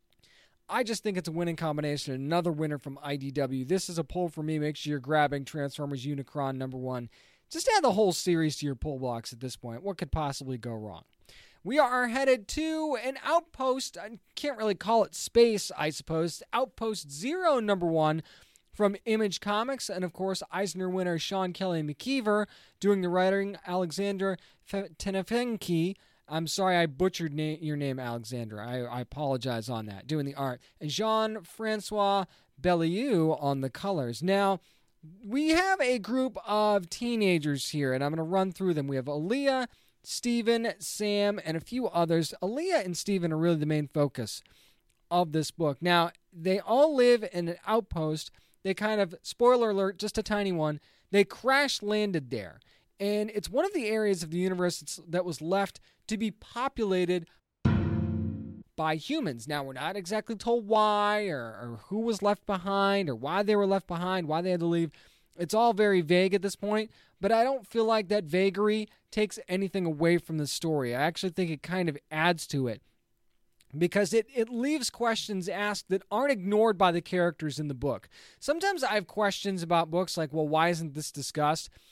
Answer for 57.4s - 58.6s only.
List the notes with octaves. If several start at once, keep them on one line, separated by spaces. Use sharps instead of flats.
F#2 A2 D#3 F3